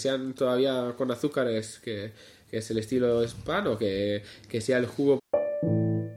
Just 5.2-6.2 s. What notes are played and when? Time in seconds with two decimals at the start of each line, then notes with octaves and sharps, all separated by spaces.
5.33 D5
5.62 A2 E3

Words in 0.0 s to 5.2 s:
sean todavía con azúcares, que, que es el estilo hispano, que, que sea el jugo